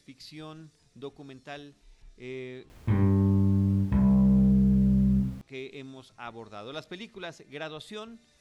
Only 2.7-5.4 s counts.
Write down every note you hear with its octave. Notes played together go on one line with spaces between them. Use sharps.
G2
C2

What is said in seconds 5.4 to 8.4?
que hemos abordado. Las películas Graduación,